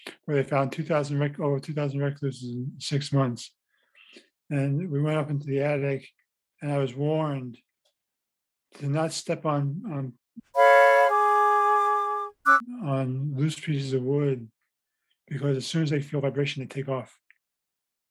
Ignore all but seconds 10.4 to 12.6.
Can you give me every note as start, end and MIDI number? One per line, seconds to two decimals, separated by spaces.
10.56 11.08 69
10.56 11.08 73
10.56 11.08 77
10.56 11.08 83
11.09 12.24 68
11.09 12.24 86
12.45 12.55 61
12.45 12.55 86
12.45 12.55 88
12.45 12.55 90